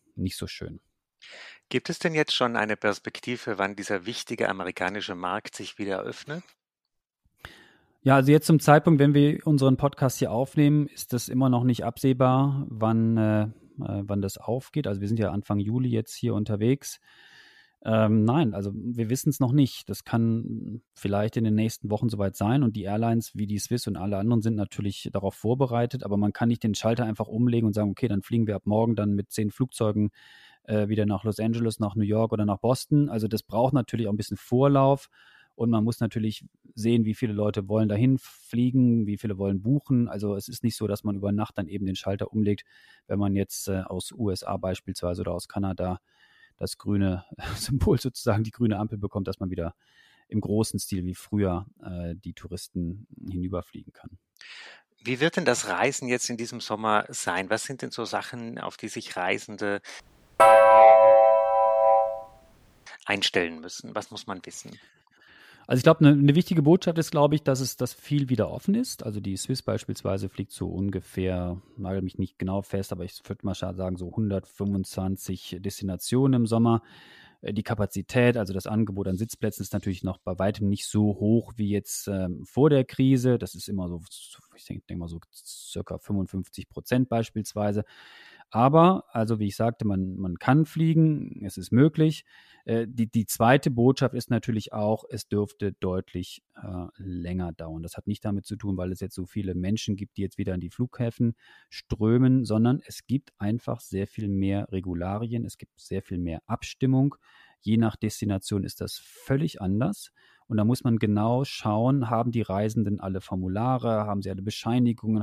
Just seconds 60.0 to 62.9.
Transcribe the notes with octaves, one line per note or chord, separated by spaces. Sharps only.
C#5 E5 G5 B5